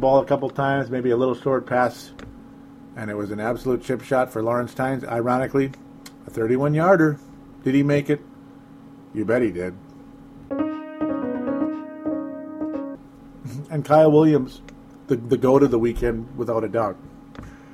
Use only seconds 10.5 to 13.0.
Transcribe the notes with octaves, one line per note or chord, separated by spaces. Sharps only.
C#4
D#4
D#4
C#4
B3
B3
C#4
D#4
D#4
C#4
D#4
C#4